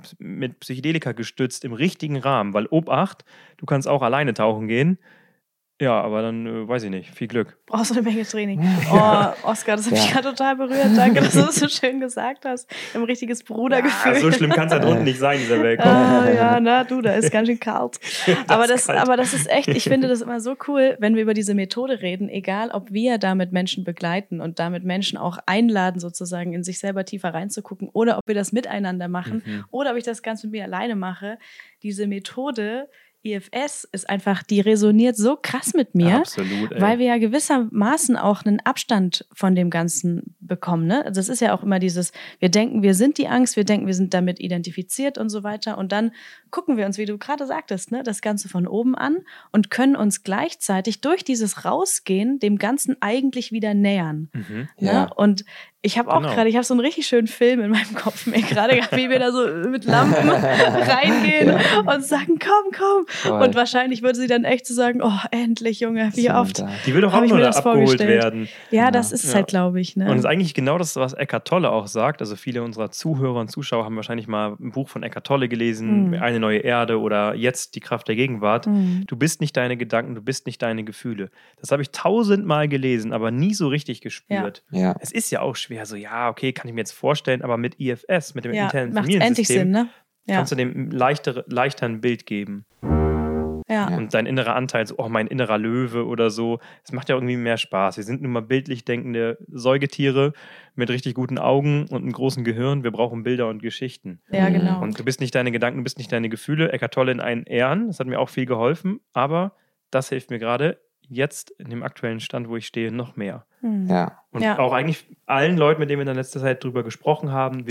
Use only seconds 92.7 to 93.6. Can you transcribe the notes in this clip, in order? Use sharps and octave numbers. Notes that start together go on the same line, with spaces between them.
D#2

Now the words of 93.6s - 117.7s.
Ja. Und dein innerer Anteil, so, oh, mein innerer Löwe oder so, das macht ja irgendwie mehr Spaß. Wir sind nun mal bildlich denkende Säugetiere mit richtig guten Augen und einem großen Gehirn. Wir brauchen Bilder und Geschichten. Ja, genau. Und du bist nicht deine Gedanken, du bist nicht deine Gefühle. Eckart Tolle in einen Ehren, das hat mir auch viel geholfen, aber das hilft mir gerade jetzt in dem aktuellen Stand, wo ich stehe, noch mehr. Mhm. Ja. Und ja. auch eigentlich allen Leuten, mit denen wir in der letzten Zeit drüber gesprochen haben, wie